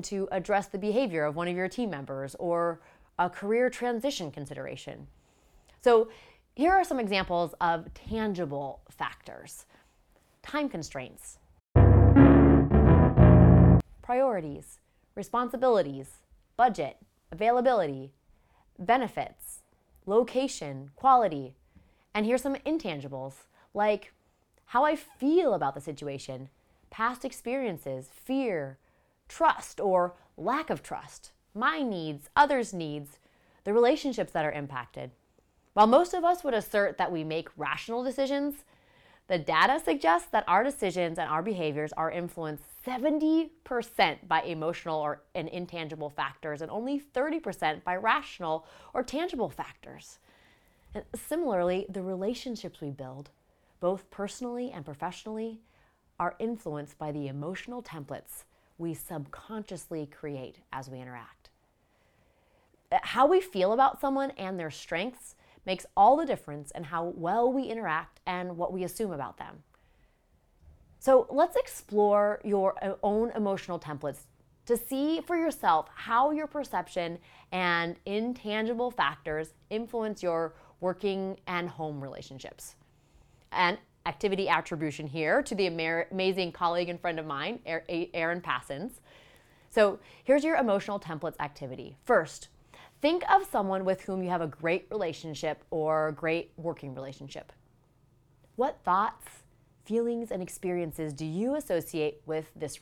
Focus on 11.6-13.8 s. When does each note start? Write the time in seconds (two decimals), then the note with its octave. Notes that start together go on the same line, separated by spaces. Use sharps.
11.76 C#2 G2 A#2
12.16 D2 A#2 C#4
12.71 G#1 D2
12.85 F1 A#1 E2
13.17 B1 F2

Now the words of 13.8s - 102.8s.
priorities, responsibilities, budget, availability, benefits, location, quality. And here's some intangibles like how I feel about the situation, past experiences, fear, trust or lack of trust, my needs, others' needs, the relationships that are impacted. While most of us would assert that we make rational decisions, the data suggests that our decisions and our behaviors are influenced 70% by emotional or and intangible factors and only 30% by rational or tangible factors. And similarly, the relationships we build, both personally and professionally, are influenced by the emotional templates we subconsciously create as we interact. How we feel about someone and their strengths makes all the difference in how well we interact and what we assume about them. So let's explore your uh, own emotional templates to see for yourself how your perception and intangible factors influence your working and home relationships. And activity attribution here to the amazing colleague and friend of mine, er-, Aaron Passons. So here's your emotional templates activity. First, think of someone with whom you have a great relationship or great working relationship. What thoughts, feelings, and experiences do you associate with this